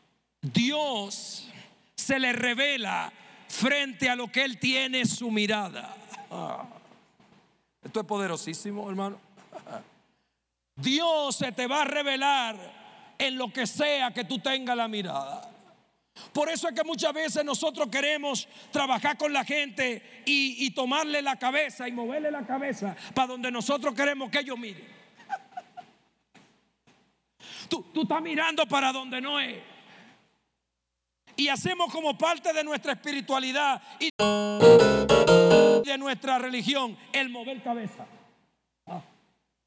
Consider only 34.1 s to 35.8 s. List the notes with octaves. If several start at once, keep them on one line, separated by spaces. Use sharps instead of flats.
G#3 C#6
A#1 B2 D#3 A#3 G4
C#2 C3 A4 B4
D#2 C#3 A3 C#4 D5 C#6
F3 D#4 A#4 D#5
D#3 G#3 B3 D4